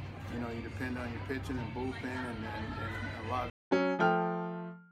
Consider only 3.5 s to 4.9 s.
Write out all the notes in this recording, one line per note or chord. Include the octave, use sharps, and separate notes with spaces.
F#3 C#4
F3 A3 G5 F6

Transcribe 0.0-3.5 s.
you know, you depend on your pitching and bullpen, and, and, and, a lot of